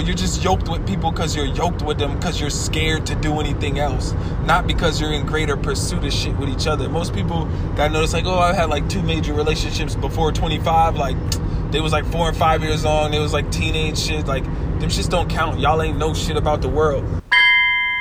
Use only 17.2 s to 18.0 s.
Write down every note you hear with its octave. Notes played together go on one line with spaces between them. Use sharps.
B5 G#6 A#6 C7 G7